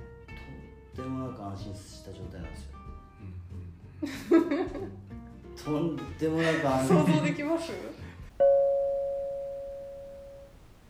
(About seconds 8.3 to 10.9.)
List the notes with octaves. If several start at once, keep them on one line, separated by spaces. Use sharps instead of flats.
C#5 F5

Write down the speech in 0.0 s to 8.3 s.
ねとんでもなく安心した状態なんですよ。とんでもなく安想心像できます？